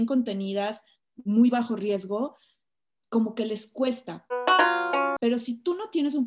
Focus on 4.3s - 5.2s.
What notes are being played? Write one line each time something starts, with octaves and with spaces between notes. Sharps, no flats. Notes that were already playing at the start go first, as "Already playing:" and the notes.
Already playing: B3
F#4
F#3 F4
C#4